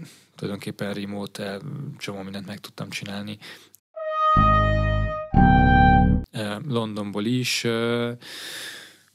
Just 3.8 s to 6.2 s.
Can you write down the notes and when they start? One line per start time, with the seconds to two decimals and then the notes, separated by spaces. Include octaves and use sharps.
3.97 D#5
4.37 G#1
5.34 D1 B1 G5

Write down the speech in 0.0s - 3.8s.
tulajdonképpen remote csomó mindent meg tudtam csinálni.